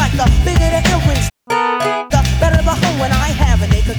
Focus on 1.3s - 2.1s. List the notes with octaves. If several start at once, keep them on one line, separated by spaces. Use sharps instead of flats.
B3 A4 A#4
E4 F4 G#4